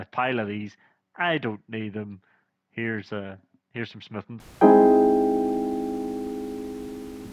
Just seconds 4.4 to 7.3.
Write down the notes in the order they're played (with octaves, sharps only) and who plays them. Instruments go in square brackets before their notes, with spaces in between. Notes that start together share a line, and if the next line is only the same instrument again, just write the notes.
[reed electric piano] G#3 C4 D#4 E4 G#4 G5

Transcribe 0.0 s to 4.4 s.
a pile of these. I don't need them. Here's a here's some smithing